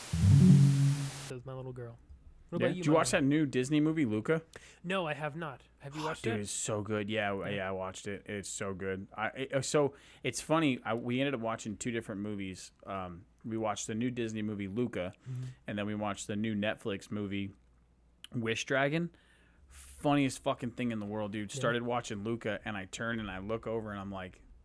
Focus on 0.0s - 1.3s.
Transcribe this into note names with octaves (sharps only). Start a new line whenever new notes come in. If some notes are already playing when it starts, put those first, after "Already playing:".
E2
G2
C#3
F#3
C#3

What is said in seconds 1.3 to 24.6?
it with my little girl. What Yeah. about you? Did you watch that new Disney movie, Luca? No, I have not. Have you watched Dude, it? Dude, it's so good. Yeah, w- yeah, I watched it. It's so good. I it- uh, so it's funny. I, we ended up watching two different movies. Um, we watched the new Disney movie Luca, Mm-hmm. and then we watched the new Netflix movie Wish Dragon. Funniest fucking thing in the world, dude. Started watching Luca, and I turn and I look over, and I'm like,